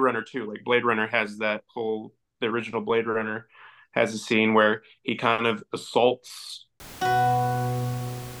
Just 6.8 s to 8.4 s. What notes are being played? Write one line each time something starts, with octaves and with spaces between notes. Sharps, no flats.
B2 F#4 B4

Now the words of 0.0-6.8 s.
Runner too. Like Blade Runner has that whole the original Blade Runner has a scene where he kind of assaults